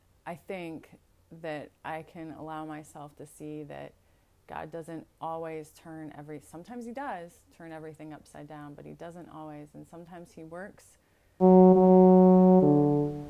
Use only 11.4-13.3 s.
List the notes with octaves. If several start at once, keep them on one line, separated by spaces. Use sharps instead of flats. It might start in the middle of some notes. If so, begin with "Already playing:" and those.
Already playing: F#3
F#3
D3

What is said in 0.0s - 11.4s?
I think that I can allow myself to see that God doesn't always turn every sometimes he does turn everything upside down, but he doesn't always and sometimes he works